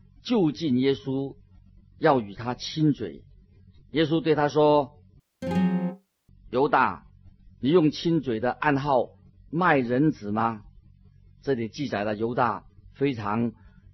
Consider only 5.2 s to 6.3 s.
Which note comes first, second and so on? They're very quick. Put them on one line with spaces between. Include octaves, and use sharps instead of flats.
C4 F3 G#4 F#3